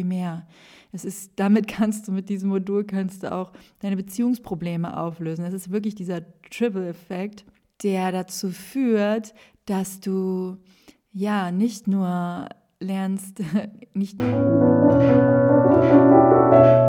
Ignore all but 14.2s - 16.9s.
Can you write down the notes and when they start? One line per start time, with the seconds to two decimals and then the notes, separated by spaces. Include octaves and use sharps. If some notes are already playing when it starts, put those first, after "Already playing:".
Already playing: A2 B3
14.33 C#4
14.47 E3
14.61 B3 D4
14.83 D4
14.87 B2 C#4
15.09 B3
15.28 C#4
15.49 B3 D4
15.64 F#4
15.69 B2 C#4 E4
15.89 D4 F#4
16.11 E4 G4
16.31 F#4 A4
16.52 B2 C#5 E5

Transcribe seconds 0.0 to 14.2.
mehr. Es ist, damit kannst du, mit diesem Modul kannst du auch deine Beziehungsprobleme auflösen. Es ist wirklich dieser Triple-Effekt, der dazu führt, dass du ja nicht nur lernst, nicht